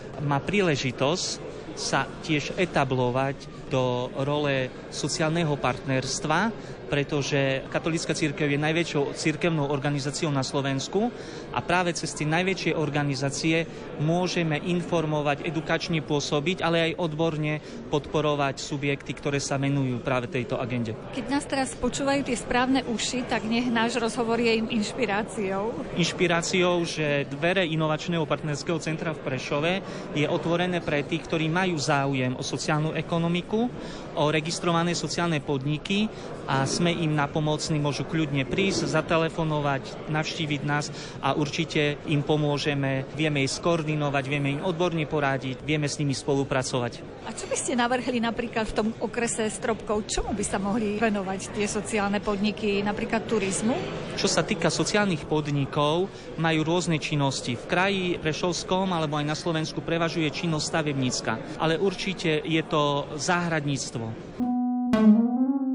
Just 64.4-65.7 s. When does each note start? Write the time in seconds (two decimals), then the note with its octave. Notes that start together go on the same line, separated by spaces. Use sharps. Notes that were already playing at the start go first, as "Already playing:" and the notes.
Already playing: B3
64.93 A3
65.04 G#3
65.15 A#3
65.25 B3
65.37 C4
65.46 C#4
65.57 C4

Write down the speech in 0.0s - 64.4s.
má príležitosť sa tiež etablovať do role sociálneho partnerstva pretože katolícka církev je najväčšou církevnou organizáciou na Slovensku a práve cez tie najväčšie organizácie môžeme informovať, edukačne pôsobiť, ale aj odborne podporovať subjekty, ktoré sa venujú práve tejto agende. Keď nás teraz počúvajú tie správne uši, tak nech náš rozhovor je im inšpiráciou. Inšpiráciou, že dvere inovačného partnerského centra v Prešove je otvorené pre tých, ktorí majú záujem o sociálnu ekonomiku, o registrované sociálne podniky a sme im napomocní, môžu kľudne prísť, zatelefonovať, navštíviť nás a určite im pomôžeme, vieme ich skoordinovať, vieme im odborne poradiť, vieme s nimi spolupracovať. A čo by ste navrhli napríklad v tom okrese stropkov? Čomu by sa mohli venovať tie sociálne podniky, napríklad turizmu? Čo sa týka sociálnych podnikov, majú rôzne činnosti. V kraji Prešovskom alebo aj na Slovensku prevažuje činnosť stavebnícka, ale určite je to záhradníctvo